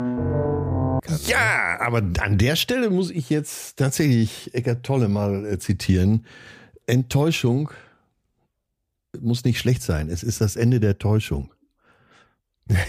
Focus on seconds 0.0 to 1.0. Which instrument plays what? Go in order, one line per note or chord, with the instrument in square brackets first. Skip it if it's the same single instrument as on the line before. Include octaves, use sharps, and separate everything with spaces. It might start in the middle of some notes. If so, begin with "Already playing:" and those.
Already playing: [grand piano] B2
F#1
[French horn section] D3
[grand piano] F#1
[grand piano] F#1 [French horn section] C3